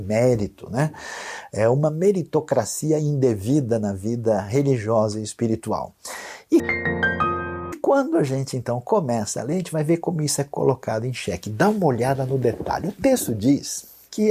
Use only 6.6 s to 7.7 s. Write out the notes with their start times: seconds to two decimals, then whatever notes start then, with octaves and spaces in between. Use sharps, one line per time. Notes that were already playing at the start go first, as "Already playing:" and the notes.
Already playing: F2 F3 A#3 A#6
6.69 C7
6.85 F2 F3 A#3 A#6
7.03 G6
7.20 F3 D#6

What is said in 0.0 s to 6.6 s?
mérito, né? É uma meritocracia indevida na vida religiosa e espiritual. E